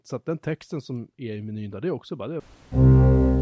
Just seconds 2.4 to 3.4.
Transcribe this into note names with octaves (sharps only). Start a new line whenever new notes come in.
C2 C3